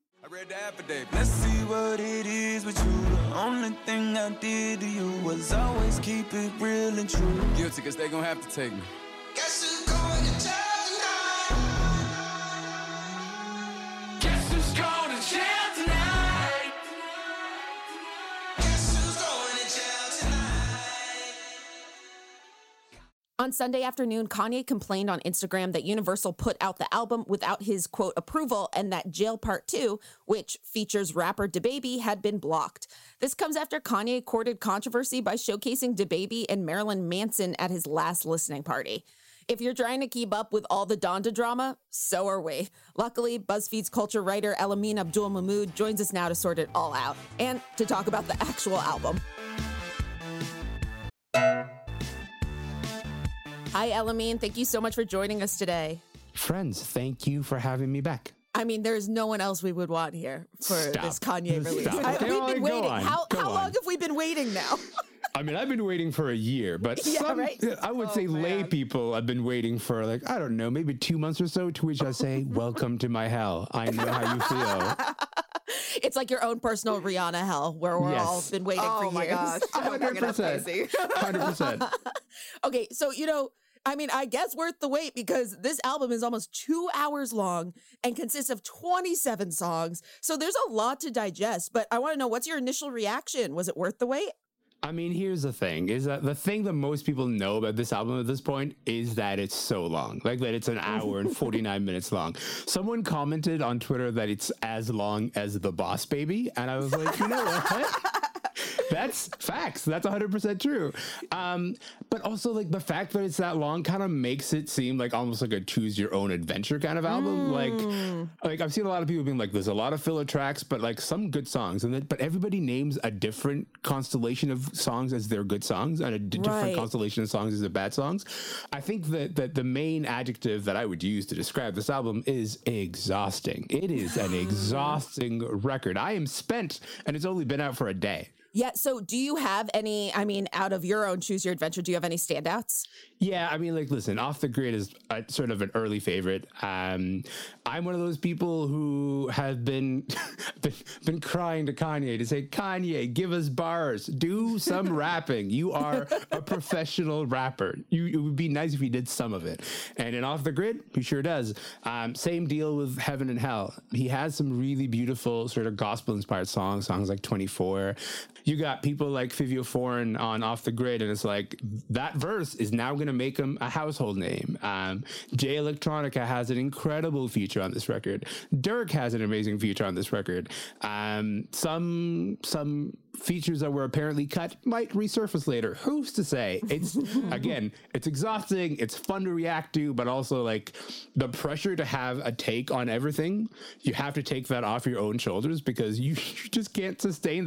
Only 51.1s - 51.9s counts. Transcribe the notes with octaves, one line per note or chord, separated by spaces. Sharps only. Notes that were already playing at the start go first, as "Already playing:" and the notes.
B2 E5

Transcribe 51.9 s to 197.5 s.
Hi, Elamin. Thank you so much for joining us today. Friends, thank you for having me back. I mean, there's no one else we would want here for Stop. this Kanye release. I, we've all been waiting. on. How, how on. long have we been waiting now? I mean, I've been waiting for a year, but Yeah, some, right? I would oh, say lay people have been waiting for like, I don't know, maybe two months or so, to which I say, Welcome to my hell. I know how you feel. it's like your own personal Rihanna hell where we're Yes. all been waiting Oh for my years. gosh. Don't bring it up, 100%. 100%. Okay, so you know, I mean, I guess worth the wait because this album is almost two hours long and consists of 27 songs. So there's a lot to digest. But I want to know what's your initial reaction? Was it worth the wait? I mean, here's the thing is that the thing that most people know about this album at this point is that it's so long, like that it's an hour and 49 minutes long. Someone commented on Twitter that it's as long as The Boss Baby. And I was like, you know what? That's facts. That's 100% true. Um, but also, like, the fact that it's that long kind of makes it seem like almost like a choose your own adventure kind of album. Mm. Like, like I've seen a lot of people being like, there's a lot of filler tracks, but like some good songs. And then, but everybody names a different constellation of songs as their good songs and a d- different constellation of songs as their bad songs. I think that, that the main adjective that I would use to describe this album is exhausting. It is an exhausting record. I am spent and it's only been out for a day. Yeah. So, do you have any? I mean, out of your own choose your adventure, do you have any standouts? Yeah. I mean, like, listen, off the grid is a, sort of an early favorite. Um, I'm one of those people who have been, been been crying to Kanye to say, Kanye, give us bars, do some rapping. You are a professional rapper. You, it would be nice if you did some of it. And in off the grid, he sure does. Um, same deal with Heaven and Hell. He has some really beautiful sort of gospel inspired songs, songs like 24 you got people like Fivio Foreign on Off the Grid, and it's like that verse is now going to make him a household name. Um, Jay Electronica has an incredible feature on this record. Durk has an amazing feature on this record. Um, some some features that were apparently cut might resurface later. Who's to say? It's again, it's exhausting. It's fun to react to, but also like the pressure to have a take on everything. You have to take that off your own shoulders because you, you just can't sustain